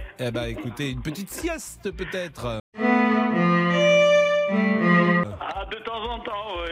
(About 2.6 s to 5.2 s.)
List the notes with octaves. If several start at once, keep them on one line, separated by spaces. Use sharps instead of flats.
A3 B3
F3
D5
G3 A3
F3 G#3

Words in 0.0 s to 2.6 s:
Eh ben écoutez, une petite sieste peut-être.